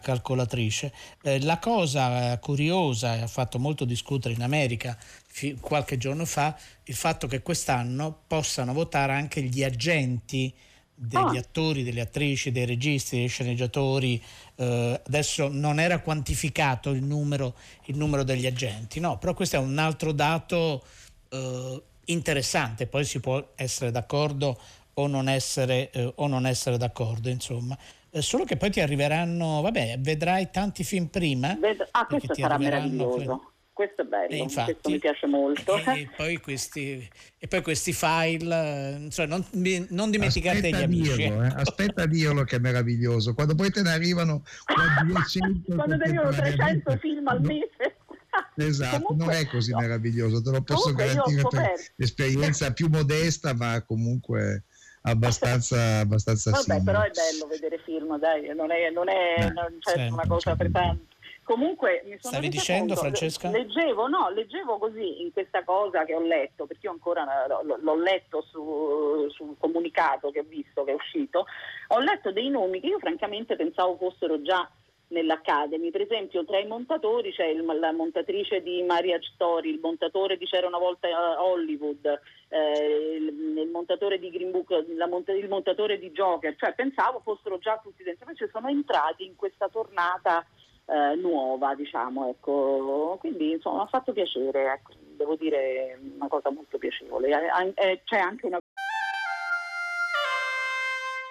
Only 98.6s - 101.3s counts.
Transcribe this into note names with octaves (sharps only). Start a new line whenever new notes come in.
G5
A5
G5
G5
F5
F5
D5
C5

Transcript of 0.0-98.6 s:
calcolatrice. Eh, la cosa eh, curiosa e ha fatto molto discutere in America fi- qualche giorno fa il fatto che quest'anno possano votare anche gli agenti degli Ah. attori, delle attrici, dei registi, dei sceneggiatori. eh, adesso non era quantificato il numero, il numero degli agenti, no, però questo è un altro dato eh, interessante, poi si può essere d'accordo o non essere, eh, o non essere d'accordo, insomma. Eh, solo che poi ti arriveranno, vabbè, vedrai tanti film prima. Ved- ah, questo ti sarà meraviglioso. credo. Questo è bello, E infatti- questo mi piace molto. E poi questi, e poi questi file, eh, insomma, non, non dimenticate Aspetta gli amici. dirlo, eh, aspetta a dirlo che è meraviglioso. Quando poi te ne arrivano qua 200 Quando ti arrivano 300 contemporaneamente, film al mese. Esatto, Comunque- non è così meraviglioso, te lo posso garantire per l'esperienza più modesta, ma comunque abbastanza, abbastanza Vabbè, simile. però è bello vedere film, dai, non è, non è Eh, non c'è sempre, una cosa per tanti. Comunque mi sono Stavi dicendo, conto- Francesca? Leggevo, no, leggevo così in questa cosa che ho letto, perché io ancora l'ho letto su- sul comunicato che ho visto che è uscito, ho letto dei nomi che io francamente pensavo fossero già nell'Academy, per esempio tra i montatori c'è il- la montatrice di Marriage Story, il montatore di C'era una volta a Hollywood, eh, il, il montatore di Green Book, monta- il montatore di Joker, cioè pensavo fossero già tutti dentro, invece sono entrati in questa tornata eh, nuova, diciamo, ecco. Quindi insomma ha fatto piacere, ecco. Devo dire una cosa molto piacevole. Eh, eh, c'è anche una